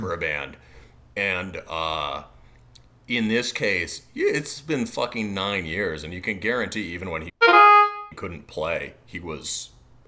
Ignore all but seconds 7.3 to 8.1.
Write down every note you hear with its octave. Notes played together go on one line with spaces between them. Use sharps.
A#4
F4
G#4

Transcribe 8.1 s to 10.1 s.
couldn't play he was